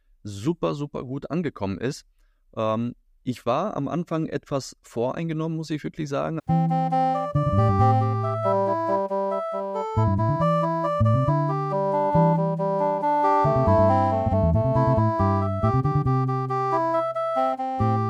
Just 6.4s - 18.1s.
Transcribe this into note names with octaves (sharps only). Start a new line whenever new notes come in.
E3 C4
C4
C4
D5
D3 D5
D3
G2
A2 G4
G2
A2 C4
G4
E5
G3
E4
G3
G3
E5
G3
A4
A2 E4
G2
A2 E4
D3
E3 D5
E4
D5
A2 D5
C3
D3 E4
G4
G3
D4
E3 G3
G3
G3
D4
D4
G4
D3 A3
C3
G2 E4
G2
C4
A3
A2
G2 A3
E2
A2 A3
C3
C3 E4
C3
A2 E4
G2 G4
E5
A2 G4
C3
D3 G4
D3
C3 G4
G4
G4
E4
E5
E5
C4
C4
A2 G4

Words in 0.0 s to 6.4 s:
super, super gut angekommen ist. Ähm, ich war am Anfang etwas voreingenommen, muss ich wirklich sagen.